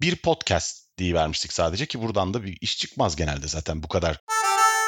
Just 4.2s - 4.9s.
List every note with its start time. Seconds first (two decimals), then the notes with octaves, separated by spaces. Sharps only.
4.30 A4
4.43 G4
4.57 A4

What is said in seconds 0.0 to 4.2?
Bir podcast diye vermiştik sadece ki buradan da bir iş çıkmaz genelde zaten bu kadar